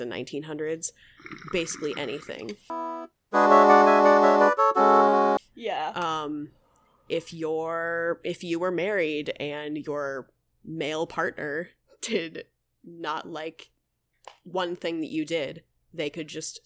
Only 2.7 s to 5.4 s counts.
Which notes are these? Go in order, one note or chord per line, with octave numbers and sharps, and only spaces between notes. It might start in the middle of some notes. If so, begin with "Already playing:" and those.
Already playing: B3 E4
G#3 D4 F#4 G#4 B4
C#5 E5
D5 F#5
E5 G#5
D5 F#5
C#5 E5
B4 D5
A4 C#5
G#3 C#4 F#4 A4
F#4